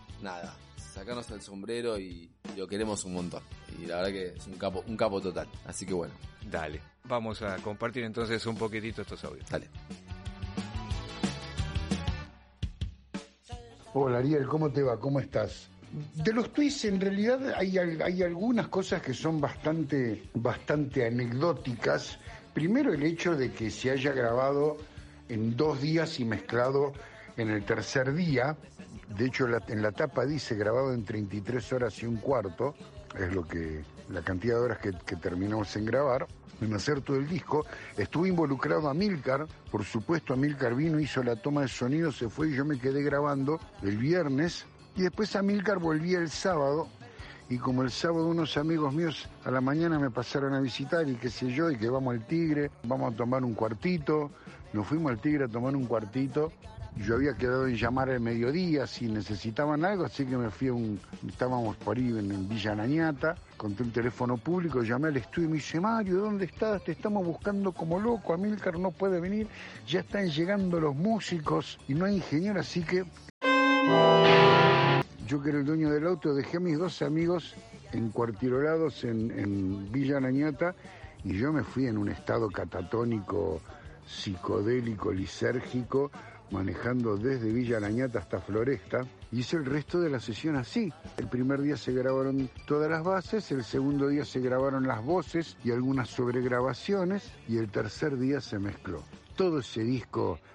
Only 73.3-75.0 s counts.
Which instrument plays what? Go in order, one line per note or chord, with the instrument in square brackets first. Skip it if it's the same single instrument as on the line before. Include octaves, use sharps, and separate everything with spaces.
[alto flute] C#4 [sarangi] C5
[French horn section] A#2 E3 [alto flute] G4 [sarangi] B5
[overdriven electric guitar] C#3 F3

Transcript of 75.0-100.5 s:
yo que era el dueño del auto dejé a mis dos amigos encuartirolados en, en Villa Nañata y yo me fui en un estado catatónico, psicodélico, lisérgico, manejando desde Villa Nañata hasta Floresta. Hice el resto de la sesión así. El primer día se grabaron todas las bases, el segundo día se grabaron las voces y algunas sobregrabaciones y el tercer día se mezcló. Todo ese disco,